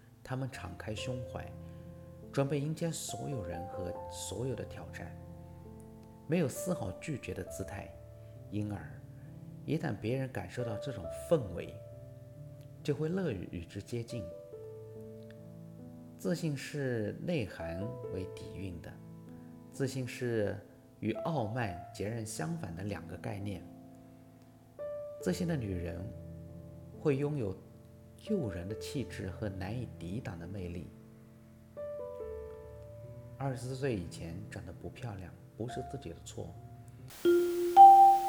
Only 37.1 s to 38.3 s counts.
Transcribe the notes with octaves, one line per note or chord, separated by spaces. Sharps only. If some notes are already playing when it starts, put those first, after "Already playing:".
F4
G5